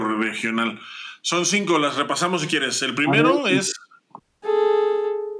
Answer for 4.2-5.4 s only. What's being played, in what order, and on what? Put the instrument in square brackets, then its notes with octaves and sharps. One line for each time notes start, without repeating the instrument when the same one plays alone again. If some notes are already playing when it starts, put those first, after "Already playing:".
[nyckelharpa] G#4 A4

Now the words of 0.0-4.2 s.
regional. Son cinco, las repasamos si quieres. El primero es